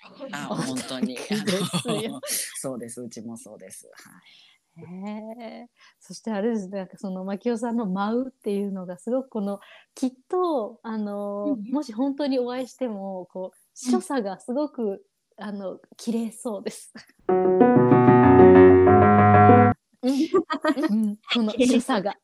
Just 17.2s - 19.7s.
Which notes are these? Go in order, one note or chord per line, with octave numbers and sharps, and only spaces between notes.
F#3
F#3
B3
B2
B2
B2
F#2
F#3
F#2
F#2
G#2
G#2
G#2
G#2
B3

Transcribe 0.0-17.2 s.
あ本当に。そうです。うちもそうです。はい。へえそしてあれですね、なんかその牧雄さんの舞うっていうのがすごくこのきっとあの、うんもし本当にお会いしてもこう所作がすごく、あの綺麗そうです。